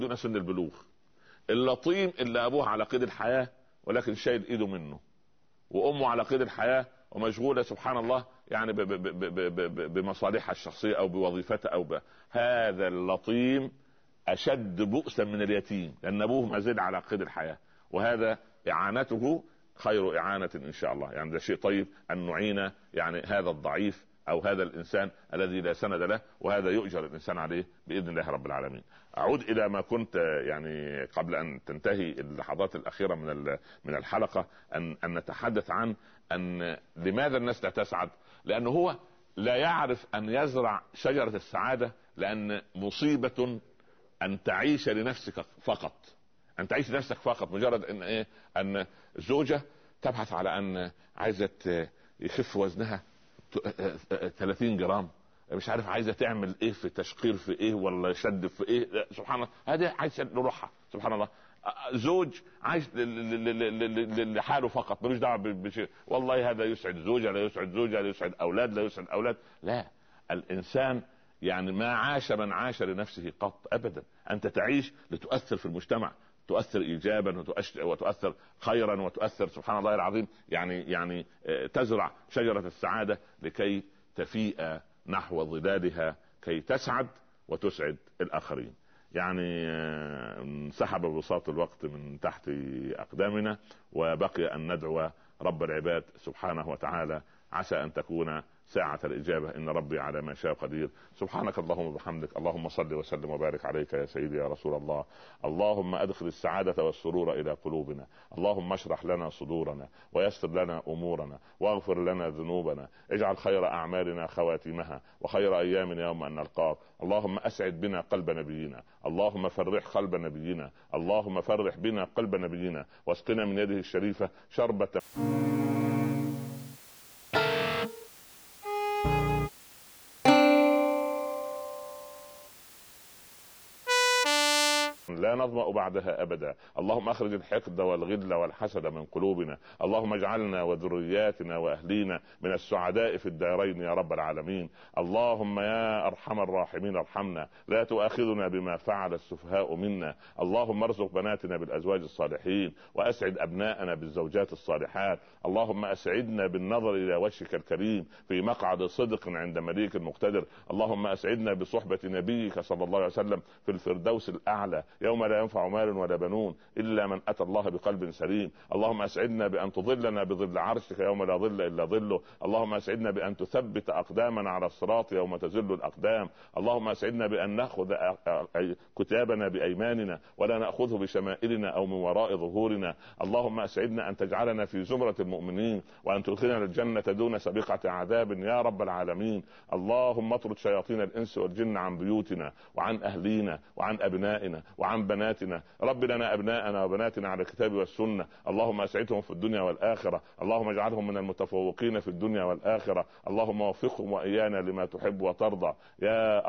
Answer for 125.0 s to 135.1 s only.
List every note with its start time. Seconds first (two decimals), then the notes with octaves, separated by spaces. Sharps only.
125.16 A#2 C#3 A#3 D4
127.35 A#3 A4 A#4 E5
128.65 G#4
129.04 A#1 D3
130.25 C4 D4
133.88 B4
134.25 D4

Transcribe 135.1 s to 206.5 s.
لا نظمأ بعدها أبدا. اللهم أخرج الحقد والغل والحسد الحسد من قلوبنا. اللهم اجعلنا وذرياتنا وأهلينا من السعداء في الدارين يا رب العالمين. اللهم يا أرحم الراحمين ارحمنا. لا تؤاخذنا بما فعل السفهاء منا. اللهم ارزق بناتنا بالأزواج الصالحين وأسعد أبناءنا بالزوجات الصالحات. اللهم أسعدنا بالنظر إلى وجهك الكريم في مقعد صدق عند مليك مقتدر. اللهم أسعدنا بصحبة نبيك صلى الله عليه وسلم في الفردوس الأعلى. يوم لا ينفع مال ولا بنون إلا من أتى الله بقلب سليم. اللهم أسعدنا بأن تظلنا بظل عرشك يوم لا ظل إلا ظله. اللهم أسعدنا بأن تثبت أقدامنا على الصراط يوم تزل الأقدام. اللهم أسعدنا بأن نأخذ كتابنا بأيماننا ولا نأخذه بشمائلنا أو من وراء ظهورنا. اللهم أسعدنا أن تجعلنا في زمرة المؤمنين وأن تدخلنا الجنة دون سابقه عذاب يا رب العالمين. اللهم اطرد شياطين الإنس والجن عن بيوتنا وعن أهلينا وعن أبنائنا وعن بناتنا. رب لنا أبناءنا وبناتنا على الكتاب والسنة. اللهم اسعدهم في الدنيا والآخرة. اللهم اجعلهم من المتفوقين في الدنيا والآخرة. اللهم وفقهم وإيانا لما تحب وترضى. يا